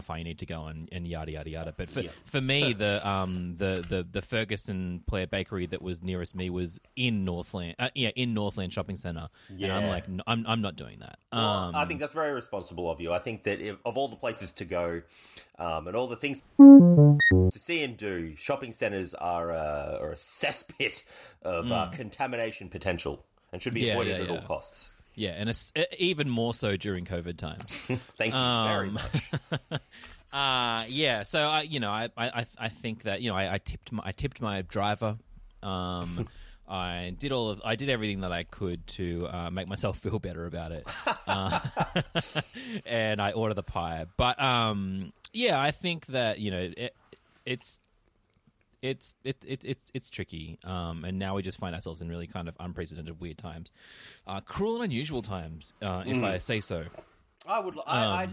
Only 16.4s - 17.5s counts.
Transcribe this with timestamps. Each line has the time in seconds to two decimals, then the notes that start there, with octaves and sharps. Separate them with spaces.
16.59 C#4
16.80 F3
16.97 D3
17.20 A#6
17.31 F#2